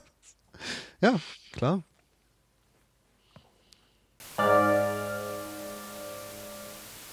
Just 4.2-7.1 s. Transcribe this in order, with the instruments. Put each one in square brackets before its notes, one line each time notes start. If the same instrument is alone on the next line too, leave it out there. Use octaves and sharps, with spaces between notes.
[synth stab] G#2 D5 F6